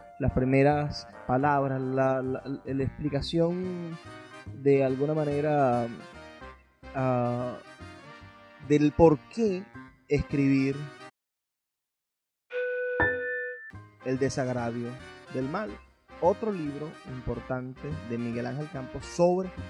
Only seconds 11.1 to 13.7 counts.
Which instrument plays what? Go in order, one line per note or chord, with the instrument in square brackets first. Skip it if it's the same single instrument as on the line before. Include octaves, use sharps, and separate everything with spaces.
[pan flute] B4
[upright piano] A6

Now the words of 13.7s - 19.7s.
el desagravio del mal. Otro libro importante de Miguel Ángel Campos sobre